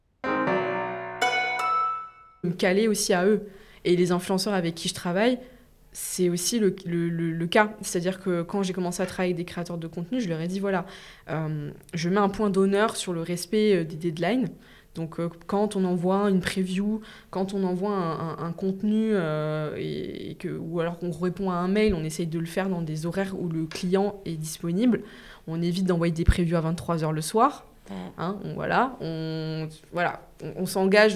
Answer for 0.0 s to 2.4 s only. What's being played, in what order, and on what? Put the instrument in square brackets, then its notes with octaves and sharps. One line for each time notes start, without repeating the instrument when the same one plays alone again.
[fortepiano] D#3 G#3 C4
B1 F#3 D5
[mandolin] B4 F#5
E6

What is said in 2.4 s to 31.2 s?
me caler aussi à eux. Et les influenceurs avec qui je travaille, c'est aussi le, le, cas. C'est-à-dire que quand j'ai commencé à travailler avec des créateurs de contenu, je leur ai dit, voilà, euh, je mets un point d'honneur sur le respect euh, des deadlines. Donc euh, quand on envoie une preview, quand on envoie un, contenu euh, et, que, ou alors qu'on répond à un mail, on essaye de le faire dans des horaires où le client est disponible. On évite d'envoyer des previews à 23h le soir. Hein, on, voilà, on, voilà, on, s'engage